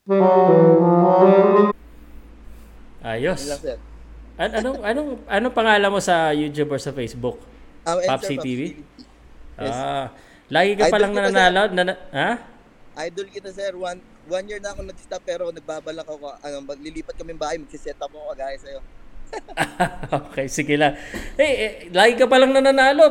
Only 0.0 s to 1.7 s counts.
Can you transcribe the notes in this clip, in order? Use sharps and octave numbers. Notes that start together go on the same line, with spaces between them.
G3
F#3
E3
F3
F#3
G3
G#3
G#3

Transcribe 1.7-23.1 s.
Ayos. Yun lang sir. An- anong, anong, anong pangalan mo sa YouTube or sa Facebook? Um, sir, TV? Yes. Ah, lagi ka Idol palang kita, sir. nananalo? Na, ha? Idol kita sir, one, one year na ako nag-stop pero nagbabalak ako, ano, maglilipat kami bahay, magsiset up ako kagaya sa'yo. okay, sige lang. Eh, eh, lagi ka palang nananalo.